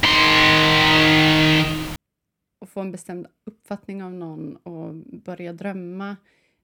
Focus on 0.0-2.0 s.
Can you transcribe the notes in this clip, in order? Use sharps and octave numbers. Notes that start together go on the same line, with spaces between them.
D#3 C6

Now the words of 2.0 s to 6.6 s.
och få en bestämd uppfattning av någon och börja drömma.